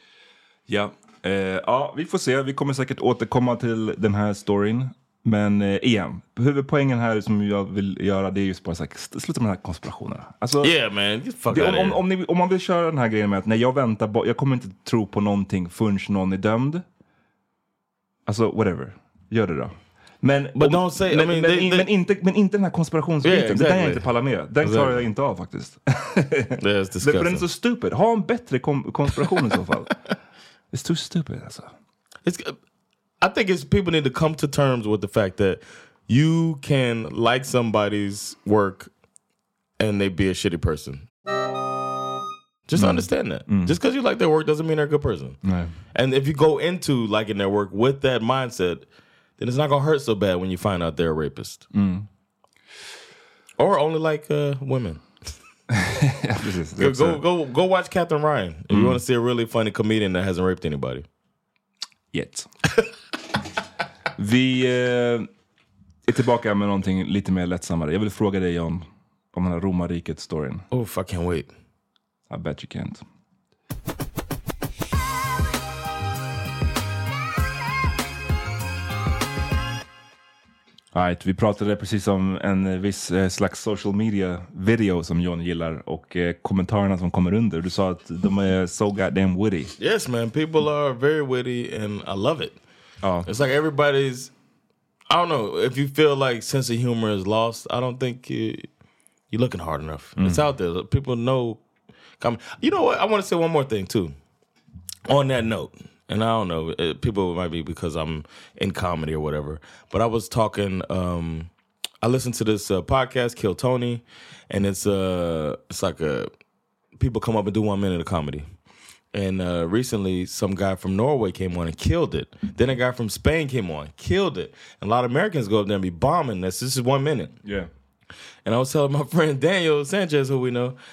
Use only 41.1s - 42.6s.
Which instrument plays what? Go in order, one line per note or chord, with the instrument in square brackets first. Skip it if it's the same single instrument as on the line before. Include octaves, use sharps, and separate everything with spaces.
[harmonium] C3 G3 [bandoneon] G4 D#5 E6
[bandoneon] D#6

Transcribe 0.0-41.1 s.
Ja. Eh, ja, vi får se. Vi kommer säkert återkomma till den här storyn. Men eh, igen, huvudpoängen här som jag vill göra det är just bara st- sluta med de här konspirationerna. Alltså, Yeah, man, Det, om, om, om, ni, om man vill köra den här grejen med att nej, jag väntar, jag kommer inte tro på någonting förrän någon är dömd. Alltså whatever, gör det då. Men, But om, say- I men, mean, men, they- they- men, inte, men inte den här konspirationsbiten, Yeah, där är jag exactly. inte pallar med. Den klarar jag inte av faktiskt. För den är så stupid. Ha en bättre konspiration i så fall. It's too stupid alltså. It's, I think it's people need to come to terms with the fact that you can like somebody's work and they be a shitty person.